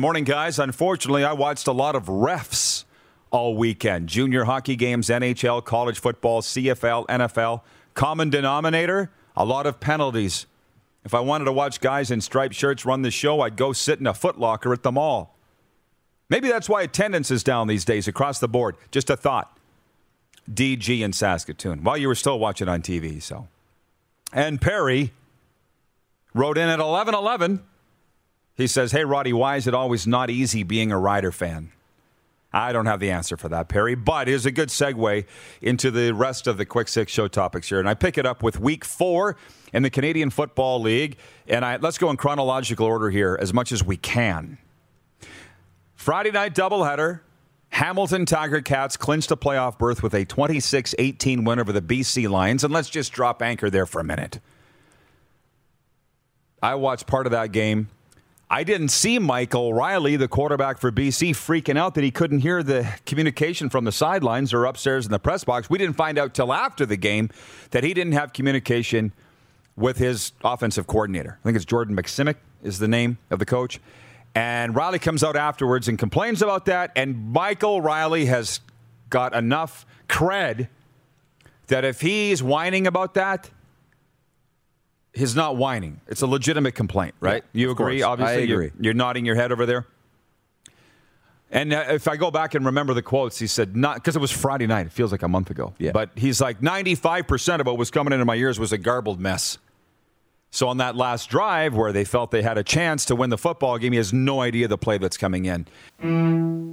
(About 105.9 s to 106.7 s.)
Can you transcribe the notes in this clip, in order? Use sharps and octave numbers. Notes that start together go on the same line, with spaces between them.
E3